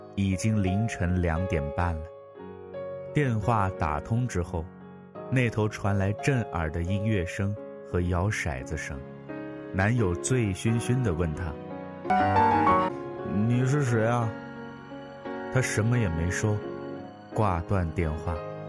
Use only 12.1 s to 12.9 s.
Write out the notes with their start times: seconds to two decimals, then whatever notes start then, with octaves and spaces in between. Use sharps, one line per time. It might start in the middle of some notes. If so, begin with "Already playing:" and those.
Already playing: G3 F#5
12.20 G2
12.35 A#3 A5
12.51 D#3 G#5
12.67 F#3 C#6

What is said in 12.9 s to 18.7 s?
：“你是谁啊？”她什么也没说，挂断电话，